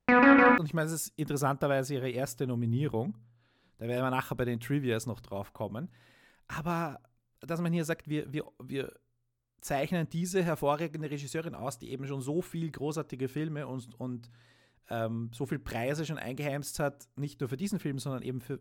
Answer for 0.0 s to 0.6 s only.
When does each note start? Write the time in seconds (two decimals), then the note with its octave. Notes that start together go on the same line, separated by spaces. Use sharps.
0.09 B3
0.23 C#4
0.38 B3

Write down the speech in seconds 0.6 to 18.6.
Und ich meine, es ist interessanterweise ihre erste Nominierung. Da werden wir nachher bei den Trivias noch drauf kommen. Aber dass man hier sagt, wir, wir, wir zeichnen diese hervorragende Regisseurin aus, die eben schon so viel großartige Filme und, und ähm, so viele Preise schon eingeheimst hat, nicht nur für diesen Film, sondern eben für,